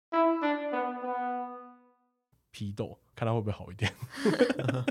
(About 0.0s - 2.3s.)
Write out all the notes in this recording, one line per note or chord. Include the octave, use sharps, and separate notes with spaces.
E4
D4
B3
B3